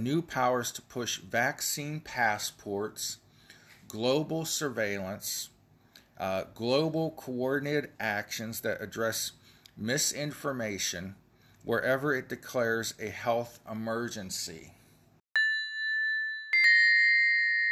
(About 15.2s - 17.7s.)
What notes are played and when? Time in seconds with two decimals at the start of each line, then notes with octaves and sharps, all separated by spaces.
15.36 A6
16.53 C7
16.64 A#6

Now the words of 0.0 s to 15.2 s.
new powers to push vaccine passports, global surveillance, uh, global coordinated actions that address misinformation wherever it declares a health emergency.